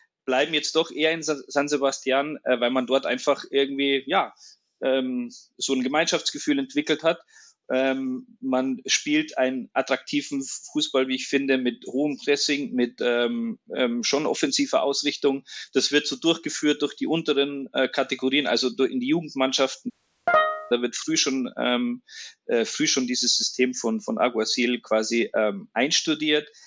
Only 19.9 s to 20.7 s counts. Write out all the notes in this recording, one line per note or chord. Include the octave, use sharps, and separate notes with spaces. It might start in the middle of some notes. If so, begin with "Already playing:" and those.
F5
D#5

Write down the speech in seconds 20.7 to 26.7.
Da wird früh schon ähm, äh, früh schon dieses System von von Aguasil quasi ähm, einstudiert.